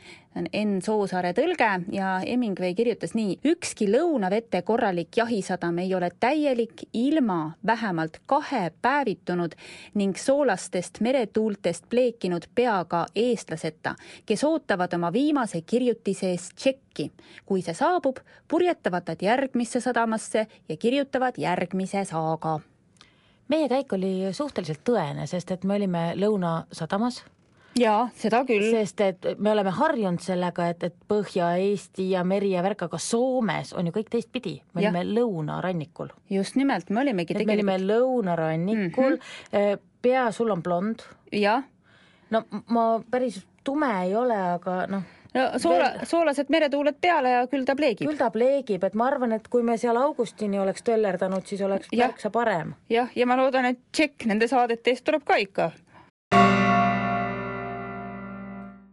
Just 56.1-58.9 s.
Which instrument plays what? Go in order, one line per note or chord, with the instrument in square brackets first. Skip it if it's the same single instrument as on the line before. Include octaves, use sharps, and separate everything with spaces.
[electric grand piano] B1 G3 F5 C#6